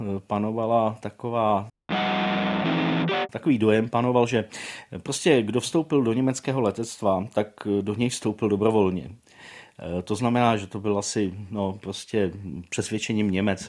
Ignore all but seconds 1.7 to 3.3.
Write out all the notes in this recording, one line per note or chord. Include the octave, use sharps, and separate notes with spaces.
F2 G3 D#5 F#5
F2 E3 A3 C4 D#4
G4 D5 F#5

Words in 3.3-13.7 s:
takový dojem panoval, že prostě kdo vstoupil do německého letectva, tak do něj vstoupil dobrovolně. Eh, to znamená, že to byl asi no, prostě přesvědčením Němec.